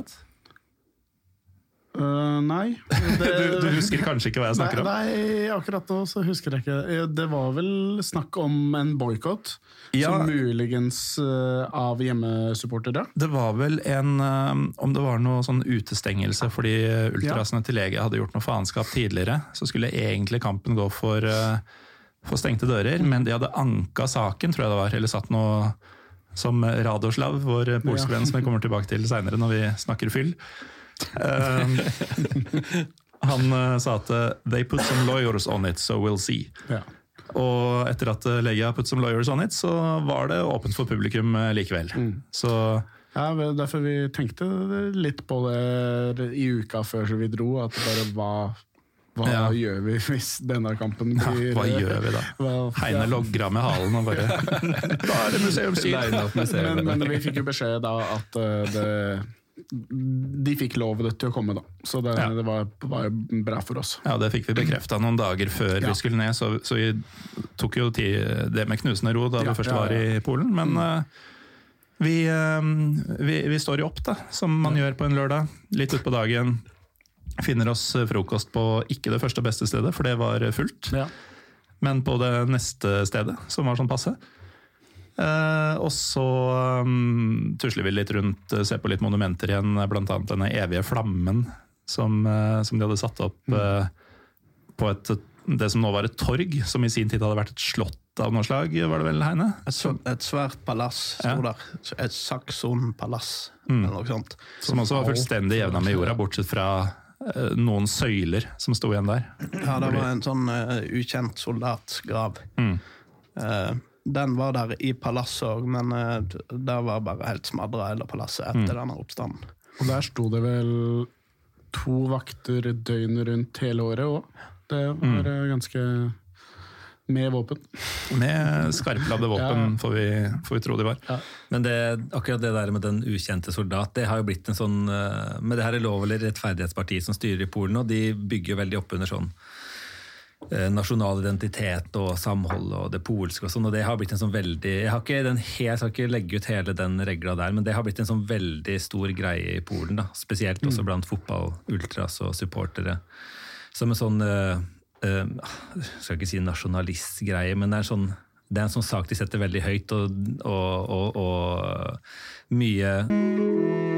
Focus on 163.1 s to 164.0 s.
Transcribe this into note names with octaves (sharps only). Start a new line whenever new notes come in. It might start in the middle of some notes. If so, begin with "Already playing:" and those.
Already playing: G#3 E4
F#4
G#4
E4
E3 F#4
E4